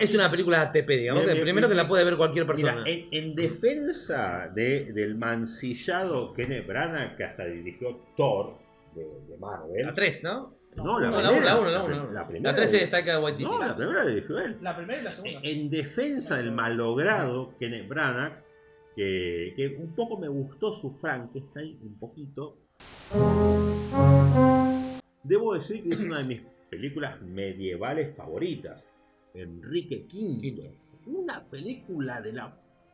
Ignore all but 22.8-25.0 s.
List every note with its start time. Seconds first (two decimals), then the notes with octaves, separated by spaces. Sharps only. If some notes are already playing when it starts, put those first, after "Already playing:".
23.14 E2 C3 G#3
23.93 F#2 C#3 C#4
24.33 C4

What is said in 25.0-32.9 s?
debo decir que es una de mis películas medievales favoritas. Enrique V. Una película de la